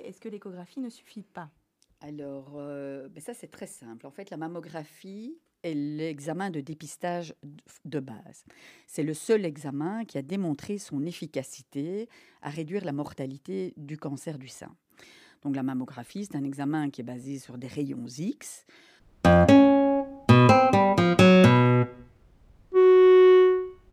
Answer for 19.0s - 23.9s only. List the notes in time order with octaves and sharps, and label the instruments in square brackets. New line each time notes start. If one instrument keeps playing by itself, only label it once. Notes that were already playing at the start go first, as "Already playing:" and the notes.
[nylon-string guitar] F2
C#4
B2
C4
G3
F3
F#3
B2
[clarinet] F#4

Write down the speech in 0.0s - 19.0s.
Est-ce que l'échographie ne suffit pas? Alors, ben ça c'est très simple. En fait, la mammographie l'examen de dépistage de base. C'est le seul examen qui a démontré son efficacité à réduire la mortalité du cancer du sein. Donc la mammographie, c'est un examen qui est basé sur des rayons X.